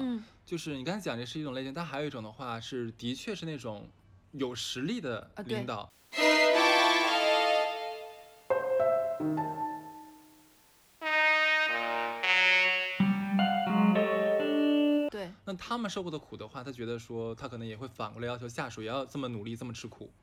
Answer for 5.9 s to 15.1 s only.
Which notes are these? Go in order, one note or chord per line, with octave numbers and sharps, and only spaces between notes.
D#4 B4 D#5 E5 C7
E4 F4 G5 A5 C#6 D6
A4 D#5 F5
C5
E5
D#3
A5
D#4
A#2
F#3
G3
F5 F#5
F#3 G#3
G4 A4 C#5 D#5
D4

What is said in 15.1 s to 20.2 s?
对，那他们受过的苦的话，他觉得说他可能也会反过来要求下属也要这么努力，这么吃苦。